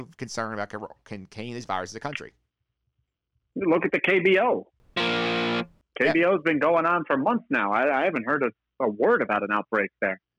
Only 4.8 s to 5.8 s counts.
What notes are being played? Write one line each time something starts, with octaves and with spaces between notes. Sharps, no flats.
F3 A#3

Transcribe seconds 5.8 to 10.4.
KBO yeah. has been going on for months now. I, I haven't heard a, a, word about an outbreak there.